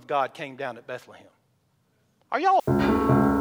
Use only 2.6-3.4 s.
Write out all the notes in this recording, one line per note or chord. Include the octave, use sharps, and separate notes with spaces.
C#2
A3
C#2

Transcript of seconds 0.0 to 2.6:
of God came down at Bethlehem. Are y'all